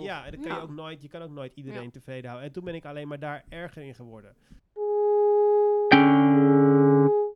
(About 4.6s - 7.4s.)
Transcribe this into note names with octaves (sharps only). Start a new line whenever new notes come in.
G#4
D3 C#4 G5
G#4